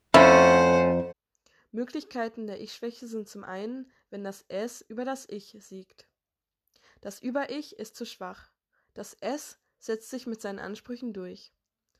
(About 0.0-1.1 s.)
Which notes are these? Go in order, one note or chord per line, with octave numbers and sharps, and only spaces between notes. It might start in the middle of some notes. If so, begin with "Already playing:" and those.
F2 A3 C#4 E4 C5 F#5